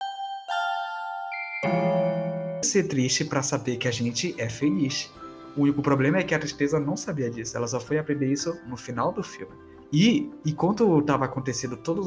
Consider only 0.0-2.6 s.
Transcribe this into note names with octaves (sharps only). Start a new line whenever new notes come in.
G5
F5 G5 A5 F6
C7 D7
E3 F3 G3 G#3 C#5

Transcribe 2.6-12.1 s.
ser triste para saber que a gente é feliz. O único problema é que a tristeza não sabia disso. Ela só foi aprender isso no final do filme. E enquanto estava acontecendo todos